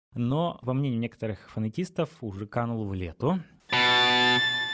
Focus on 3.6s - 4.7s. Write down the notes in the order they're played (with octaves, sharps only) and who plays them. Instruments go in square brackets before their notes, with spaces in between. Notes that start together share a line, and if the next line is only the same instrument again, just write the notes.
[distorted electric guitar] B2 [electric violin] A6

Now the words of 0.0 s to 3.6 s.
но, по мнению некоторых фонетистов, уже канул в лету.